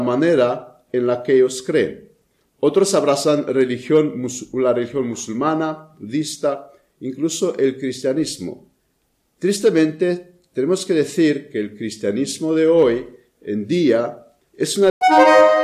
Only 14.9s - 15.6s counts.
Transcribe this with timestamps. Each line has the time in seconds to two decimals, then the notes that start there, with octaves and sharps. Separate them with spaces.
15.02 F#5
15.10 D#4
15.18 C5
15.26 D#5